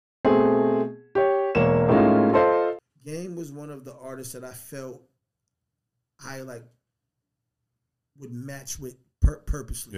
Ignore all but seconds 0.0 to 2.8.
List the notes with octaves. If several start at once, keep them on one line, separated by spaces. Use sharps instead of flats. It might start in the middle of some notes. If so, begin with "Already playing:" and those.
B2 A3 C4 G#4
G4 C#5
E1 A#3 C#5 E7
A2 G#3 A#3 C#4 D#4 F4
F4 A4 C5 D#5 F5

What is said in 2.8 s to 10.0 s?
Game was one of the artists that I felt I like would match with pur- purposely.